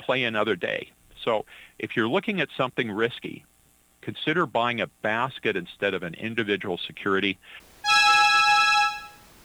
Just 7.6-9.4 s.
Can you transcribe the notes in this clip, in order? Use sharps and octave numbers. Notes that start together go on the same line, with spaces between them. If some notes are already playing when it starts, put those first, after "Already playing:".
G#5 E6